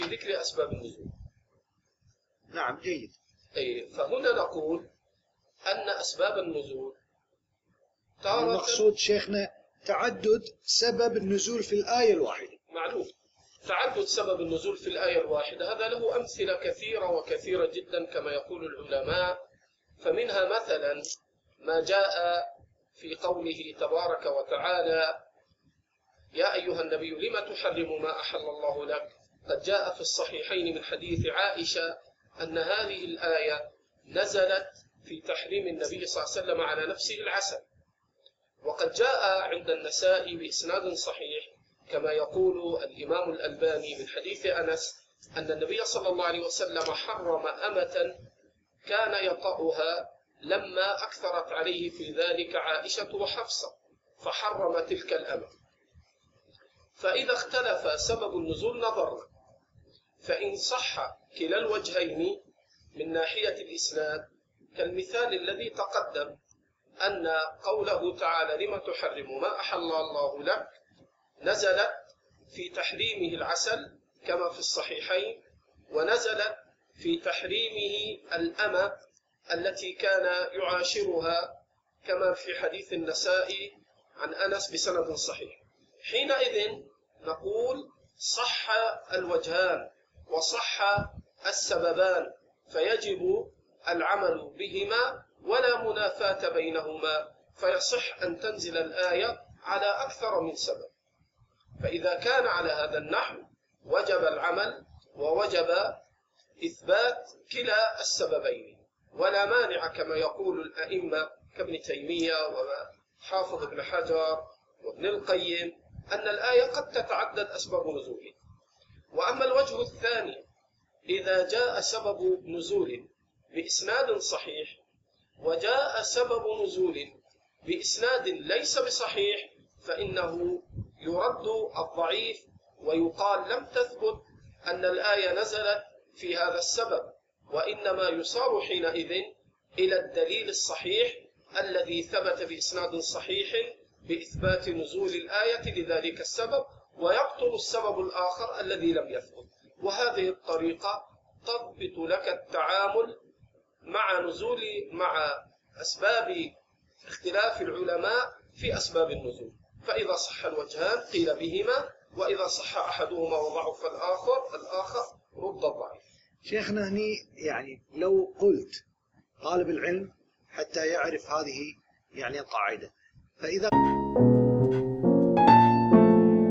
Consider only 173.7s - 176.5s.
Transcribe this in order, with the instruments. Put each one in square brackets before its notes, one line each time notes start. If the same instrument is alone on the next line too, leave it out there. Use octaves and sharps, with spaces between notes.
[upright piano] C#2 A#5
B2 G#3 B3
C3
F3 A#3 C#4
G#5
A#2 A5
F3 A3